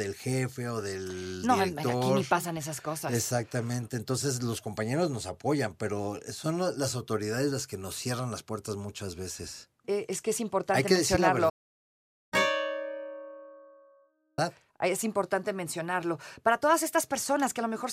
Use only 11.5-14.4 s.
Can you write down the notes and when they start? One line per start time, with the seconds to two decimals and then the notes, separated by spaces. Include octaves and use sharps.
12.33 D#4 C#5 D5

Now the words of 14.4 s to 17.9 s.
verdad. Es importante mencionarlo. Para todas estas personas que a lo mejor